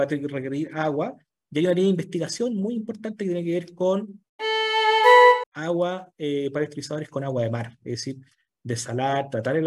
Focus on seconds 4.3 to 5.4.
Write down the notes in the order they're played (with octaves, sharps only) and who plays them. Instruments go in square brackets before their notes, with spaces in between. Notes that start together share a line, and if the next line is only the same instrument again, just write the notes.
[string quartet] A4
[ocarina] B4 [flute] B5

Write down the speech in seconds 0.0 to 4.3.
a tener que requerir agua, y hay una línea de investigación muy importante que tiene que ver con